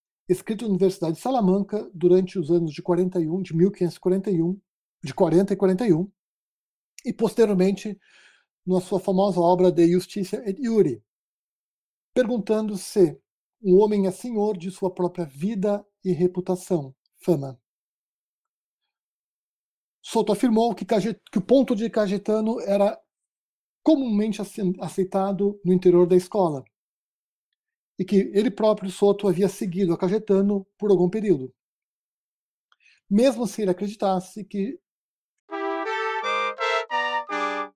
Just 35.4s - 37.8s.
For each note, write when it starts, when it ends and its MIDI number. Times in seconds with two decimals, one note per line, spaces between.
35.50 35.84 64
35.50 35.84 67
35.85 36.19 67
35.85 36.19 69
36.22 36.50 56
36.22 36.50 70
36.22 36.50 72
36.22 36.50 75
36.22 36.50 86
36.59 36.79 69
36.59 36.79 70
36.59 36.79 72
36.59 36.79 76
36.90 37.19 59
36.90 37.19 74
36.90 37.19 82
37.29 37.63 55
37.29 37.63 62
37.29 37.63 68
37.29 37.63 86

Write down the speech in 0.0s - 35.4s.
escrito na Universidade de Salamanca durante os anos de 41, de 1541, de 40 e 41, e posteriormente na sua famosa obra De Justitia et Iure, perguntando se um homem é senhor de sua própria vida e reputação, fama. Soto afirmou que, que o ponto de Cajetano era comumente aceitado no interior da escola, e que ele próprio, Soto, havia seguido a Cajetano por algum período. Mesmo se ele acreditasse que